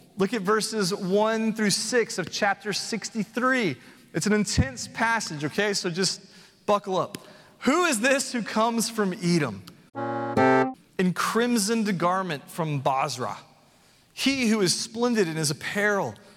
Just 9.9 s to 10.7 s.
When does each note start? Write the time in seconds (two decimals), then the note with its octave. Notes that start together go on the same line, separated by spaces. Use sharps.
9.96 A#2 C#4
10.37 C3 C4 G4 A4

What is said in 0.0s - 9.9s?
Look at verses 1 through 6 of chapter 63. It's an intense passage, okay? So just buckle up. Who is this who comes from Edom